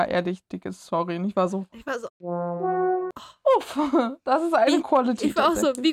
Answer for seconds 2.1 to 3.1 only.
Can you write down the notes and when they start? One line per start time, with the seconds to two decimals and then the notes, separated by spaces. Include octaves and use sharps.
2.23 F3
2.60 F#4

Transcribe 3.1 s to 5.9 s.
oh, uff, das ist eine Quality. ich war auch so, wie